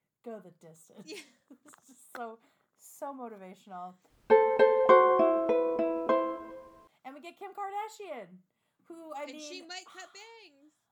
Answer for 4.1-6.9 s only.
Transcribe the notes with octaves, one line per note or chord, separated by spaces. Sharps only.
A4 C5
A4 C5
F#4 C5
E4
B4
E4
E4 C5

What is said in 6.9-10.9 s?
And we get Kim Kardashian, who I and mean, she might cut bangs.